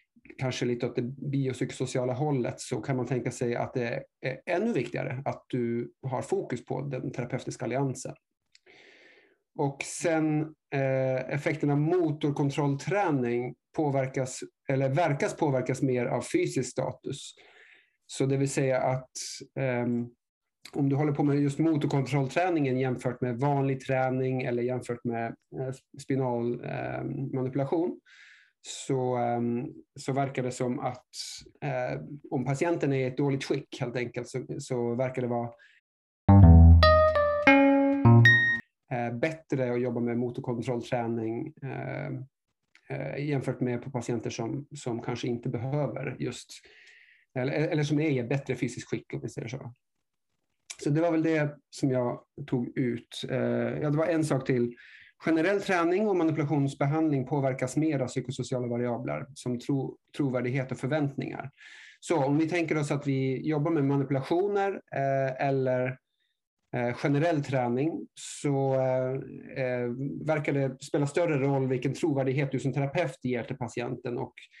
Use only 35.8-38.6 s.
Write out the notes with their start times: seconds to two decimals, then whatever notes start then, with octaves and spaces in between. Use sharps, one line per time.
36.29 G2
36.43 E2
36.83 D#5
37.15 D5
37.47 C#4
38.05 A#2
38.25 A#6